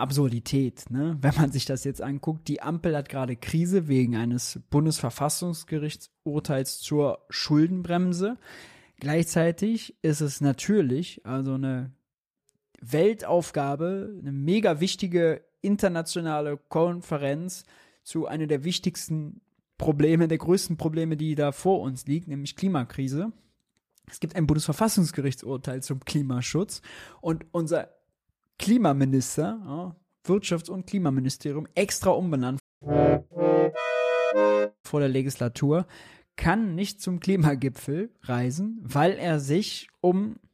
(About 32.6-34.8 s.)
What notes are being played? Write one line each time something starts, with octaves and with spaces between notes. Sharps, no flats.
E2 B2 D3
D#3 F3
B4 D#5 E5
G#3 D#4 C5